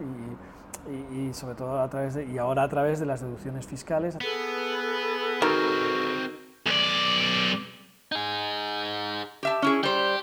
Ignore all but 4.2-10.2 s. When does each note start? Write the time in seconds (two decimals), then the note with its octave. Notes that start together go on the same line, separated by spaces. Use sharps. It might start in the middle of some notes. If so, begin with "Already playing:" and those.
4.21 B3 G#4 A4 B4
5.42 D#3 C4 F#4 A#4
6.67 B1 D5
8.12 D#4 G#4
9.43 G4 E5 A5
9.62 C#4 E4 G#4
9.83 G3 G4 C5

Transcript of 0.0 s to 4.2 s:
Y, sobre todo a través de, y ahora a través de las deducciones fiscales, a